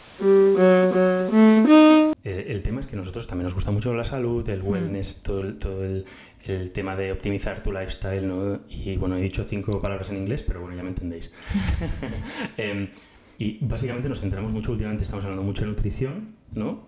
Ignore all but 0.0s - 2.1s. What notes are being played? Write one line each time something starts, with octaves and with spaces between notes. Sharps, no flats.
G3
F#3
F#3
A3
D#4